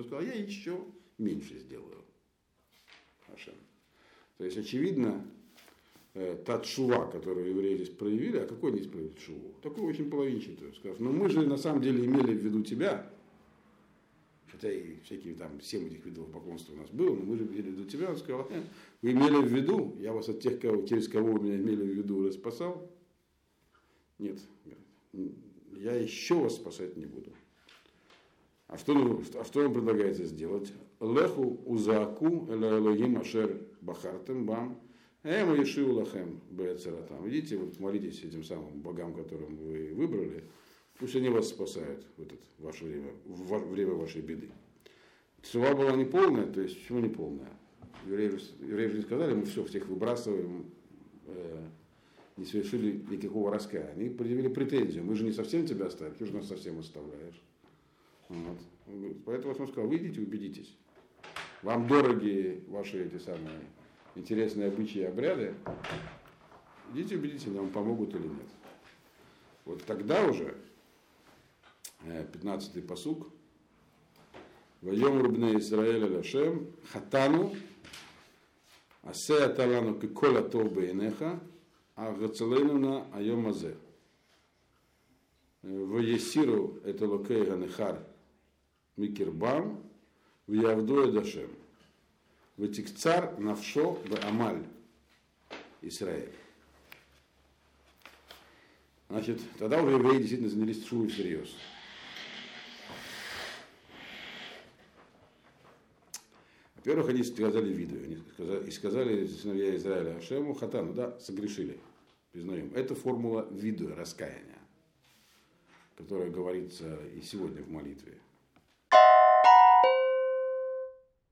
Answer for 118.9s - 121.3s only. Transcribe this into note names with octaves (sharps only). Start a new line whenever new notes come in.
D#5 E5 F#5 C6 A6
F#5 A#5 B5
C5